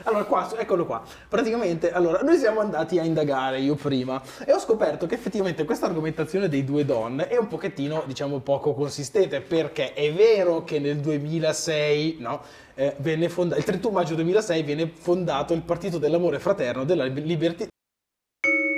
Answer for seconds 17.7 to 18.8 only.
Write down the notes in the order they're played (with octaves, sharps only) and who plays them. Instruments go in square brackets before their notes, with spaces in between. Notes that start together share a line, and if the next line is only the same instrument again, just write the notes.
[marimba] D#4 E4 C#5 [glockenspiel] C#7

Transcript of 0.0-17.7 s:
Allora, qua, eccolo qua. Praticamente, allora, noi siamo andati a indagare io prima e ho scoperto che effettivamente questa argomentazione dei due don è un pochettino, diciamo, poco consistente perché è vero che nel 2006, no? Eh, venne fondato, il 31 maggio 2006 viene fondato il Partito dell'Amore Fraterno, della, liberti,